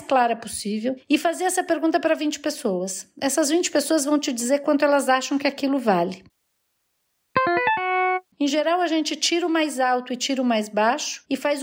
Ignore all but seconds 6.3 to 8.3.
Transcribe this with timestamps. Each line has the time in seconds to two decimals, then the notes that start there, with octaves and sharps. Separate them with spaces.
7.37 C5
7.47 F4
7.57 B4
7.67 A5
7.77 F#4